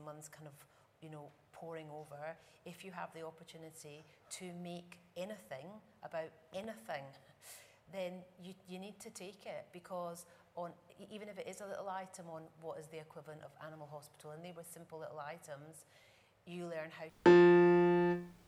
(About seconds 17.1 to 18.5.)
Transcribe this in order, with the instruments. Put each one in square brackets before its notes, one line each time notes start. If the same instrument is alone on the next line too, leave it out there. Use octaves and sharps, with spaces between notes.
[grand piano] F3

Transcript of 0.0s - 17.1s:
months kind of you know pouring over, if you have the opportunity to make anything about anything, then you, you need to take it because on even if it is a little item on what is the equivalent of animal hospital and they were simple little items you learn how